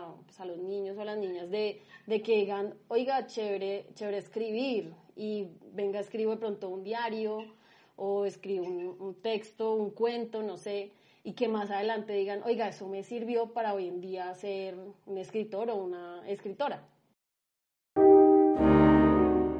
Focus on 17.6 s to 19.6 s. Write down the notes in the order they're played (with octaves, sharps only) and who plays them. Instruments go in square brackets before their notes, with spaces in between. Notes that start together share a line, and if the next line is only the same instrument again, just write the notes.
[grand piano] D#4 G4
[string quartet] D2 C3 D#3 [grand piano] D#4
[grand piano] F#4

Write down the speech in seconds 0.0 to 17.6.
pues, a, los niños o a las niñas de, de, que digan, oiga, chévere, chévere escribir y venga, escribo de pronto un diario o escribo un, texto, un cuento, no sé, y que más adelante digan, oiga, eso me sirvió para hoy en día ser un escritor o una escritora.